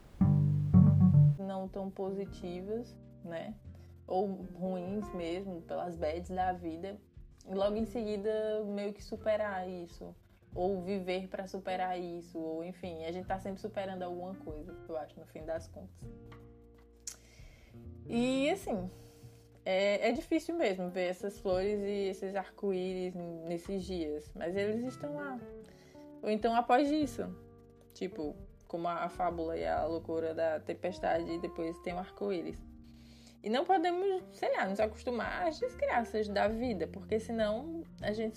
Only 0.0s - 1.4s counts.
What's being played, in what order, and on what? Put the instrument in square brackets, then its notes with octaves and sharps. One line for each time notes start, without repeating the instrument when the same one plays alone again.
[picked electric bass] G2 D3 G3
G2 D3 F#3
A3
G3
F#3
D3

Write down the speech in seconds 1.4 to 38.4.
não tão positivas, né? Ou ruins mesmo, pelas bads da vida, e logo em seguida meio que superar isso. Ou viver para superar isso, ou enfim, a gente tá sempre superando alguma coisa, eu acho, no fim das contas. E assim, é, é difícil mesmo ver essas flores e esses arco-íris nesses dias, mas eles estão lá. Ou então após isso. Tipo, como a, a fábula e a loucura da tempestade e depois tem o arco-íris. E não podemos, sei lá, nos acostumar às desgraças da vida, porque senão a gente